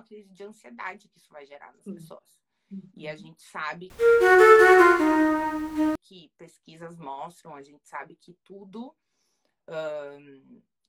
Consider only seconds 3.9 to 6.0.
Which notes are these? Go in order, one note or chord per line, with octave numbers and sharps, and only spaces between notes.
A#4
F#4
A4
F#4
F4
D#4
D#4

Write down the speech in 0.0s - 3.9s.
a crise de ansiedade que isso vai gerar nas pessoas. Uhum. E a gente sabe